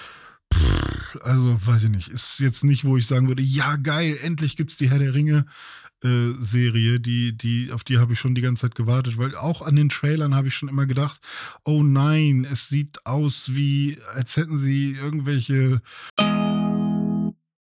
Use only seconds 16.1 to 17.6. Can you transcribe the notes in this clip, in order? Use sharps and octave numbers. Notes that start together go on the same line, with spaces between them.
E2 E3 G#3 D#5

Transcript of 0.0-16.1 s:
pff, also weiß ich nicht, ist jetzt nicht, wo ich sagen würde, ja geil, endlich gibt's die Herr der Ringe äh, Serie, die, die, auf die habe ich schon die ganze Zeit gewartet, weil auch an den Trailern habe ich schon immer gedacht, oh nein, es sieht aus wie, als hätten sie irgendwelche